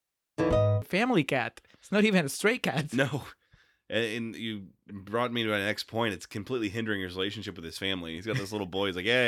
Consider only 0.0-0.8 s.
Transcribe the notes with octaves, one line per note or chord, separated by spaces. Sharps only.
D#2 D3 E3
G#2 D#3 B3 D#5